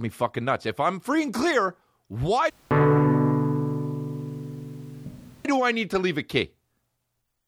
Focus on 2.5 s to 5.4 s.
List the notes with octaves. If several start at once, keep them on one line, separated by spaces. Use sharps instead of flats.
B2 D3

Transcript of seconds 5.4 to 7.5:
do I need to leave a key?